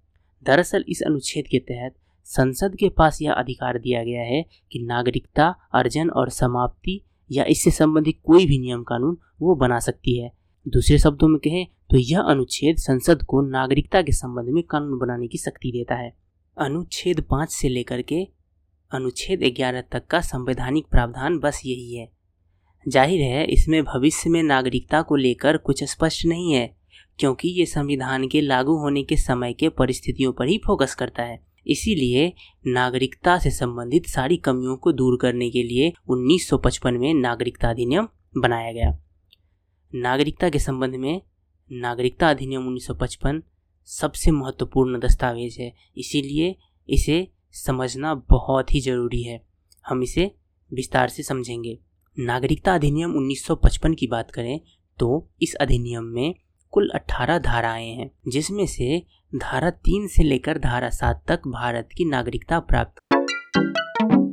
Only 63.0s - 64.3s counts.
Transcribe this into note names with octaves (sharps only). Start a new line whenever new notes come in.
C#4 F4 A4 B4 C#5 A5
F6 B6 D7
E3 G3 C#4 F6 G6 B6
E5 F#6
A3 A#4
D#3 G3 B3 C#4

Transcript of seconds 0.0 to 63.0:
दरअसल इस अनुच्छेद के तहत संसद के पास यह अधिकार दिया गया है कि नागरिकता, अर्जन और समाप्ति या इससे संबंधित कोई भी नियम कानून वो बना सकती है। दूसरे शब्दों में कहें तो यह अनुच्छेद संसद को नागरिकता के संबंध में कानून बनाने की शक्ति देता है। अनुच्छेद पाँच से लेकर के अनुच्छेद ग्यारह तक का संवैधानिक प्रावधान बस यही है। ज़ाहिर है, इसमें भविष्य में नागरिकता को लेकर कुछ स्पष्ट नहीं है, क्योंकि ये संविधान के लागू होने के समय के परिस्थितियों पर ही फोकस करता है। इसीलिए नागरिकता से संबंधित सारी कमियों को दूर करने के लिए 1955 में नागरिकता अधिनियम बनाया गया। नागरिकता के संबंध में नागरिकता अधिनियम 1955 सबसे महत्वपूर्ण दस्तावेज़ है, इसीलिए इसे समझना बहुत ही ज़रूरी है। हम इसे विस्तार से समझेंगे। नागरिकता अधिनियम 1955 की बात करें तो इस अधिनियम में कुल 18 धाराएँ हैं, जिसमें से धारा तीन से लेकर धारा सात तक भारत की नागरिकता प्राप्त